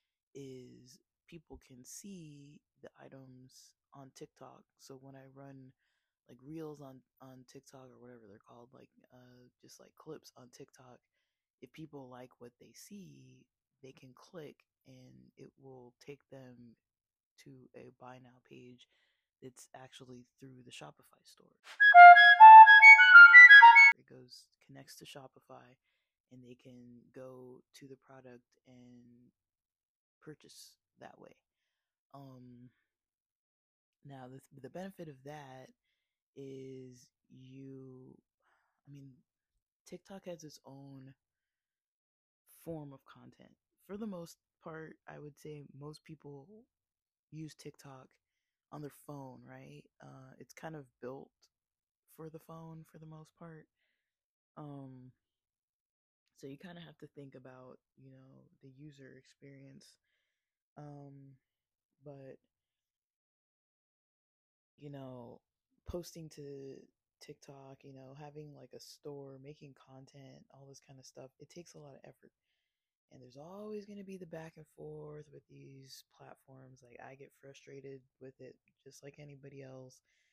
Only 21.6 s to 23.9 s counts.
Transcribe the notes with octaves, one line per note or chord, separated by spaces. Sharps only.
G#6
F5
G#6
A5
G#6
C#7
F#6
F6
B6
G#6
A#5
C#7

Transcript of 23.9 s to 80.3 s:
It goes connects to Shopify and they can go to the product and purchase that way. Um, now, the, the benefit of that is you, I mean, TikTok has its own form of content. For the most part, I would say most people use TikTok on their phone, right? Uh, it's kind of built for the phone for the most part. Um, so you kind of have to think about, you know, the user experience. Um, but you know, posting to TikTok, you know, having like a store, making content, all this kind of stuff, it takes a lot of effort. And there's always going to be the back and forth with these platforms. Like, I get frustrated with it just like anybody else.